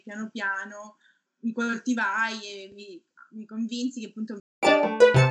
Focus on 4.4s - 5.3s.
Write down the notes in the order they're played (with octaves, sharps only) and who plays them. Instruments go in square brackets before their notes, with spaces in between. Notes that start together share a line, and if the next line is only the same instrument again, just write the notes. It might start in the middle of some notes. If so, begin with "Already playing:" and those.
[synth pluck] D4 A5 D7 [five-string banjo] G4 D#5
[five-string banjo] A3
[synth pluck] B4
C3 A5 C#7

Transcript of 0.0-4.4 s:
piano piano mi coltivai e mi, mi convinsi che appunto mi